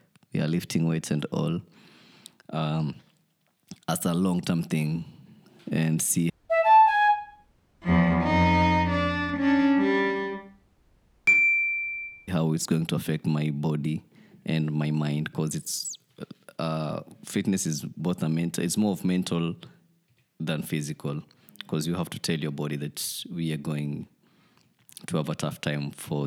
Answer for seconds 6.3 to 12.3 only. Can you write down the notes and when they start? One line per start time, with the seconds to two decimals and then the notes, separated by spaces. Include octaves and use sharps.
6.50 E5
6.64 A5
6.86 G#5
7.83 E2 F3
8.23 F2 D#4
8.90 D4
9.38 C#4 D4
9.79 G3
11.27 D7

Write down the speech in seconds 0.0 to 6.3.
yeah, lifting weights and all. Um, as a long term thing and see